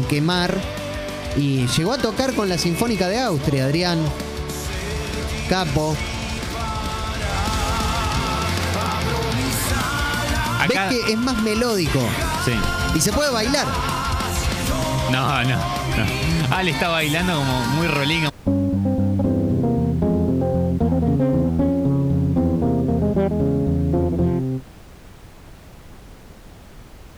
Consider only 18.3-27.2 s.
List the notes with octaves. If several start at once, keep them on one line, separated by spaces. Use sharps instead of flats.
G2 C#4
G2
C4
G2
C#4
E2 C4
C3
A#3
E2
F2 G#3
C3
C4
F2
E2 A#3
C4
C#3 A#3
C4
E2
F2 C#4
C#3
F2
E2 C4
C3 A#3
E2 A#3
G#3
E2 G3
G#3
C#3
E2
F2 F3
E3
C3 F3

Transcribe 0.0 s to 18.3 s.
Quemar. Y llegó a tocar con la Sinfónica de Austria, Adrián. Capo. Acá. ¿Ves que es más melódico? Sí. Y se puede bailar. No, no, no. Ale está bailando como muy rolinga,